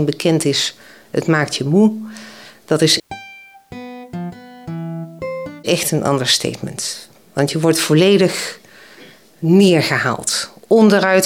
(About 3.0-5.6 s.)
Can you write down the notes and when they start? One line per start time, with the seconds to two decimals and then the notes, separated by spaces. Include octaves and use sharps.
3.11 G5
3.72 B3
4.13 F3
4.32 B3
4.67 E3
5.22 C5
5.46 D4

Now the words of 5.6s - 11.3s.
echt een understatement. Want je wordt volledig neergehaald, onderuit